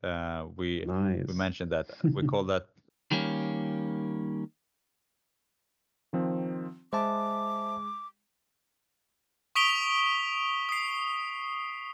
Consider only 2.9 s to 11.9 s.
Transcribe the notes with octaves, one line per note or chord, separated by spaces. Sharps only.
D#3 G3 A#3 C#4
D#3 F3 C4
G#3 C5 E5 A5 D6
C#6 D#6 B6 D7 F7 G7
D#6 C7